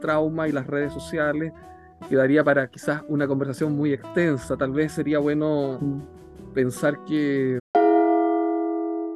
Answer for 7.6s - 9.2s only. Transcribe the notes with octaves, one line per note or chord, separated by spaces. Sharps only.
E4 G#4 F5